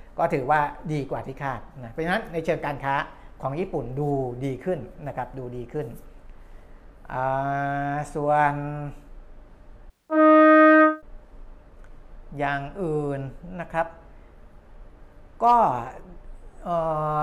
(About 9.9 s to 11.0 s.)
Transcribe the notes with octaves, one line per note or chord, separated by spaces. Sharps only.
D#4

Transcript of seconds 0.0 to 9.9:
ก็ถือว่าดีกว่าที่คาดนะเพราะฉะนั้นในเชิงการค้าของญี่ปุ่นดูดีขึ้นนะครับดูดีขึ้นส่วน